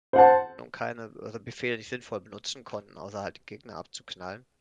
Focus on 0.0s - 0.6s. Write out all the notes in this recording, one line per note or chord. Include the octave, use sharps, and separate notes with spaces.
C5 F#5 A5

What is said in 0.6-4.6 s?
und keine also Befehle nicht sinnvoll benutzen konnten, außer halt Gegner abzuknallen.